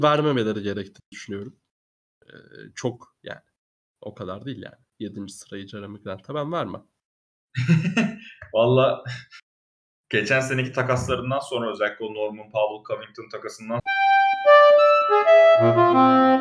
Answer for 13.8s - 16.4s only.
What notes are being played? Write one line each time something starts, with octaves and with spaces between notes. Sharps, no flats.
G5
D5
E6
G#4
E5
A#2
F4
C4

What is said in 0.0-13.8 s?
vermemeleri gerektiğini düşünüyorum. E, çok yani o kadar değil yani. 7. sırayı Jeremy Grant'a ben vermem. Valla geçen seneki takaslarından sonra özellikle o Norman Powell Covington takasından